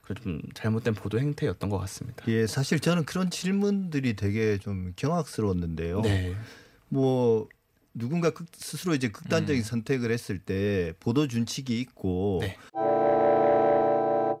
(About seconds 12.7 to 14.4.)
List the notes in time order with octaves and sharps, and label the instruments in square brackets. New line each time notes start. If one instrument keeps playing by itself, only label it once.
[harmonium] A#2 D3 E4 G5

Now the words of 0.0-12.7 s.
좀 잘못된 보도 행태였던 것 같습니다. 예, 사실 저는 그런 질문들이 되게 좀 경악스러웠는데요. 네. 뭐 누군가 스스로 이제 극단적인 음. 선택을 했을 때 보도 준칙이 있고 네.